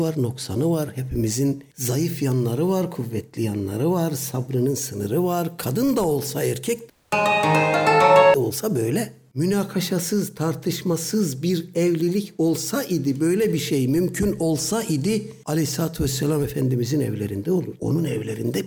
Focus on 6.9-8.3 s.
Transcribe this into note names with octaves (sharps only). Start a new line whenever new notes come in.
G#3
D#5
D#3
C5
F4
A4
F#3
C#5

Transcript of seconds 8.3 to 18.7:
de olsa böyle. Münakaşasız, tartışmasız bir evlilik olsa idi, böyle bir şey mümkün olsa idi Aleyhisselatü Vesselam Efendimizin evlerinde olur. Onun evlerinde